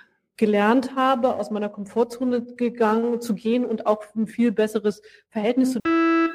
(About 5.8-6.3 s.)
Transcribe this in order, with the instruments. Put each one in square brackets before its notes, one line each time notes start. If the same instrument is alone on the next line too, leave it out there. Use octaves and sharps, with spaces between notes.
[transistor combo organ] E4